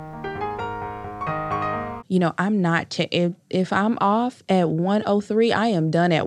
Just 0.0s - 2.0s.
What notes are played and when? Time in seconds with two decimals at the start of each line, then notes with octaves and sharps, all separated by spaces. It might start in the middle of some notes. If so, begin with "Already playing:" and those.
Already playing: D#3
0.13 A#3
0.24 G4 G5
0.35 G#2
0.41 G#4 G#5
0.59 G#2 A#4 A#5
0.82 G#2
1.04 G#2
1.21 C#6
1.27 D#3 D#5 D#6
1.50 G#2 C#6
1.61 D#5 D#6
1.73 A#3